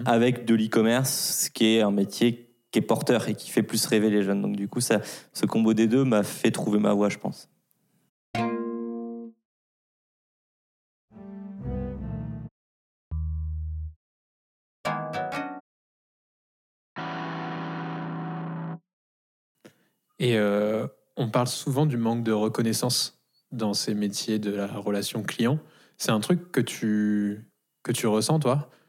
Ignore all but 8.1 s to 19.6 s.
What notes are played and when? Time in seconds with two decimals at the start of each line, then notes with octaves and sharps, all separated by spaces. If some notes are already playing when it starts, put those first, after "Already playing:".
8.35 A#3 F4
11.12 G3 A3
11.61 F#1 C2 G#2 C3 G3 B3
12.00 A#2 D#3 F3 A3
13.11 D#2
14.85 D#3 E3 G#3 A#3 B3 E4
15.13 F#3 B3 E4
15.32 C#4 D4 F#4 D#5
16.98 E3 F#3 G3 B3 C#4 D4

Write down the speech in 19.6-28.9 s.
Et euh, on parle souvent du manque de reconnaissance dans ces métiers de la relation client. C'est un truc que tu, que tu ressens, toi